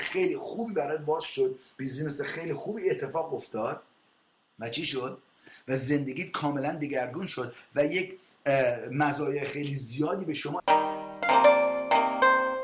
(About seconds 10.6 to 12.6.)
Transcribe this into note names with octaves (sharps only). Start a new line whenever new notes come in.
D#3 G3
F5
C3 F3 A#3
D5
C3 D#3 A#3
C5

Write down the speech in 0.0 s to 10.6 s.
خیلی خوبی برات باز شد. بیزینس خیلی خوبی اتفاق افتاد. و چی شد؟ و زندگیت کاملا دگرگون شد و یک مزایای خیلی زیادی به شما